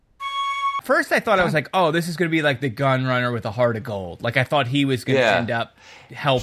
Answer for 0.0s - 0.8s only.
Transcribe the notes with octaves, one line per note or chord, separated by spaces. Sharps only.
C#6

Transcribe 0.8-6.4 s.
First, I thought I was like, oh, this is going to be like the gun runner with a heart of gold. Like I thought he was going to Yeah. end up helping.